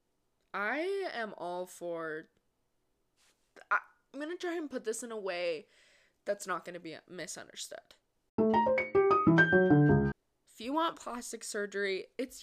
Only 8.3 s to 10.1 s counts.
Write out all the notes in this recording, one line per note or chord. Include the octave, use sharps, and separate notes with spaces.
A3
A#5
C5
C#7
G4
D#6
E3
G6
F#3
D3
C#2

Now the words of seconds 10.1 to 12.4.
If you want plastic surgery, it's